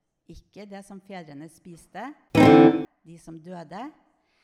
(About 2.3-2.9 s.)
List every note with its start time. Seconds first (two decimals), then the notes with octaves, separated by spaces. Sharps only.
2.35 E3
2.37 D#4
2.40 C4
2.43 G#3
2.45 D3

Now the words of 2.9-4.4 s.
de som døde.